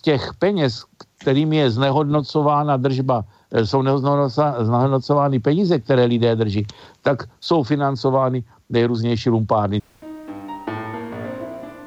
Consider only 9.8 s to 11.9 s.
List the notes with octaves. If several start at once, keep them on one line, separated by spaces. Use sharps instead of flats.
D#4
G2
A#5
A2
A#3
A#1
C4
E4
D4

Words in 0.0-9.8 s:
těch peněz, kterými je znehodnocována držba jsou znehodnocovány peníze, které lidé drží, tak jsou financovány nejrůznější lumpárny.